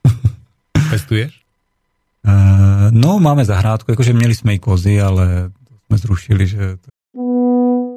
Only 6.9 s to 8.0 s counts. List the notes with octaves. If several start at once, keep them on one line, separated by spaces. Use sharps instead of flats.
B3